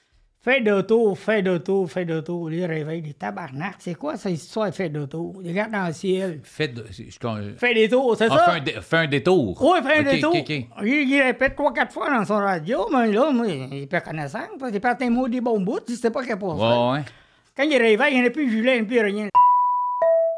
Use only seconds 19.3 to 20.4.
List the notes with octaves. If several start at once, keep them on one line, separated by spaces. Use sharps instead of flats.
B5
E5